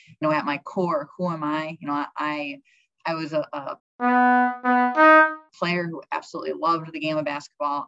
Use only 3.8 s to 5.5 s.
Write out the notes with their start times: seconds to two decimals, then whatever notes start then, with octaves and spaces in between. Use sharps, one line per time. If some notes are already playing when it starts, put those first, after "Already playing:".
4.01 B3
4.64 B3
4.96 D#4